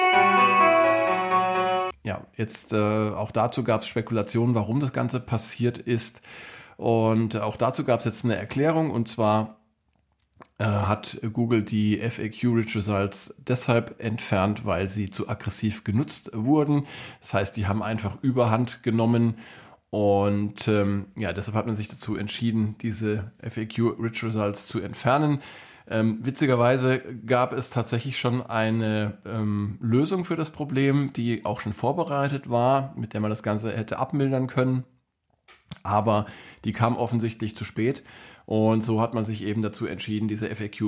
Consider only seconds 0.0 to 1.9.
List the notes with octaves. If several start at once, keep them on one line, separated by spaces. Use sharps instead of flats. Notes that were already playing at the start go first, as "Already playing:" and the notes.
Already playing: F#4
G3
B3
E4
C#4
F#3
F#3
F#3